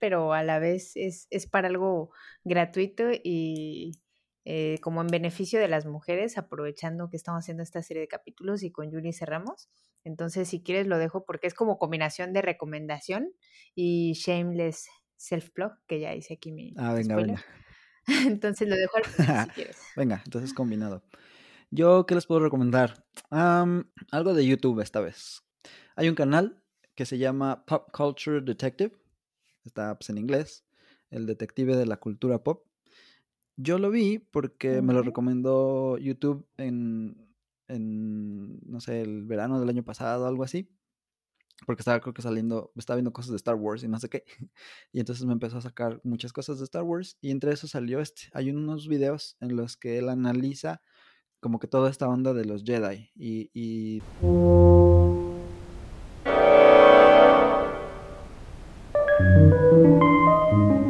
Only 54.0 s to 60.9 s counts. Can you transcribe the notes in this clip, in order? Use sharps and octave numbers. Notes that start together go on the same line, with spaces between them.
F2 F3
D#3 G3 A3 B3 C#4
D5
G#6
F#2
D#3
B4
E3
D4
C6
D#5
G#2
C#4